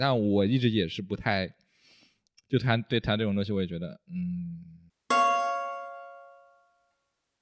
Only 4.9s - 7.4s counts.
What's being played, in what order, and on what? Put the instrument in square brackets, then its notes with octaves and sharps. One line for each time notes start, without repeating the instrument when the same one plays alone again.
[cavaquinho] C#5 F5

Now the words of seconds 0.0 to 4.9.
但我一直也是不太，就他对他这种东西，我也觉得，嗯，